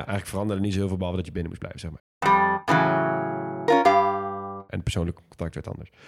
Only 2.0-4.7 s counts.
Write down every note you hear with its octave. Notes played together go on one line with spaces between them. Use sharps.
F2 G3
A2 C#3 E3 F#3
C#4 F4 A#4
G2 G4 F5